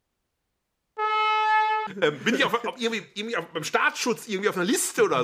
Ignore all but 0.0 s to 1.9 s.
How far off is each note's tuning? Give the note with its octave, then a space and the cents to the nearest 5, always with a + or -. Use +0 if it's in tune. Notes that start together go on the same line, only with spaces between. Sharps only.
A4 -35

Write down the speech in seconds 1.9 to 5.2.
Ähm, bin ich auf, auf irgendwie, irgendwie auf, beim Staatsschutz irgendwie auf einer Liste oder